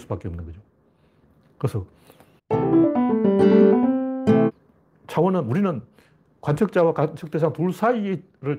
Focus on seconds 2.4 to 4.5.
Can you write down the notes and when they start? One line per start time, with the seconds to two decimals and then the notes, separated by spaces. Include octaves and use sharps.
2.50 D2 C3 E3 A4
2.62 G4
2.73 E4
2.83 D4
2.95 B3
3.09 A3
3.24 G3
3.39 G3 A3 D4 G4
3.50 A3
3.61 A3
3.72 B3
3.83 C4
4.27 C3 E3 A3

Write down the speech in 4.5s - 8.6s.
차원은 우리는 관측자와 관측 대상 둘 사이를